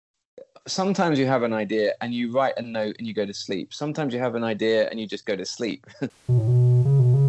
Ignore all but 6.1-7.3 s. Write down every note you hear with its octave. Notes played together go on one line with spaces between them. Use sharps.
B2
A2
B2
C#3
B2
C#3